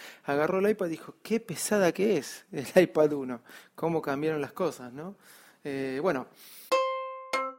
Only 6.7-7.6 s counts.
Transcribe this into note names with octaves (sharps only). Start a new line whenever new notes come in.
C5
C4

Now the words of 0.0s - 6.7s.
agarró el iPad y dijo, qué pesada que es el iPad 1, cómo cambiaron las cosas, ¿no? Eh, bueno,